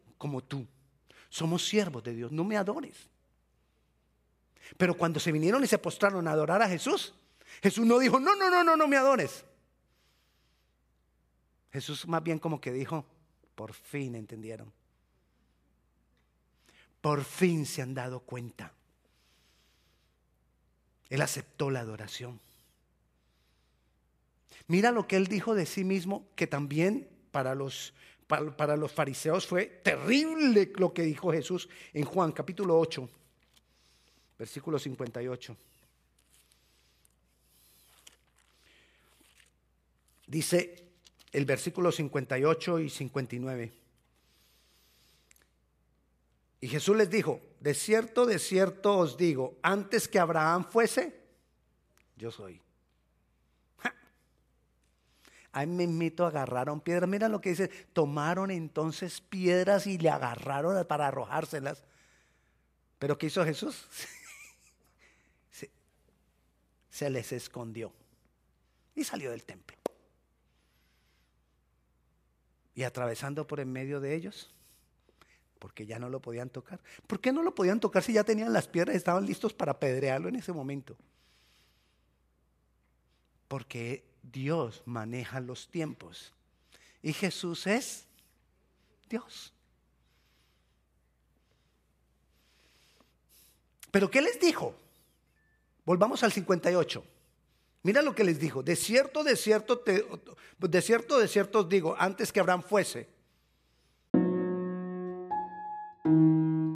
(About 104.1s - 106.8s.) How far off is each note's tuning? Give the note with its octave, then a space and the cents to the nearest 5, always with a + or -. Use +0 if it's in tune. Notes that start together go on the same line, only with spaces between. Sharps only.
F#3 -35
G#5 +25
D#3 +40